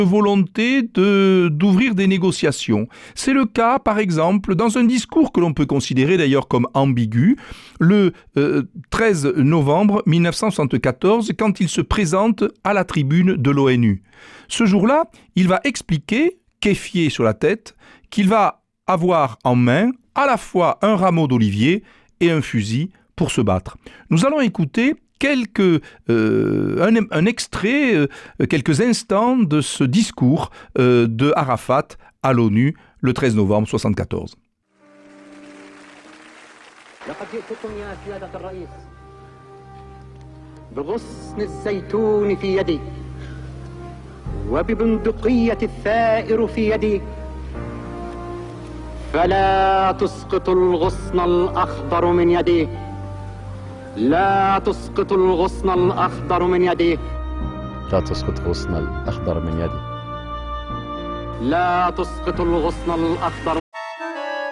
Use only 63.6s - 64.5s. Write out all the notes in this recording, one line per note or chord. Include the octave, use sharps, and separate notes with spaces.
E5 A5 A#5 C#6
D#4 E4 A5
D4 C#5 G#5 B5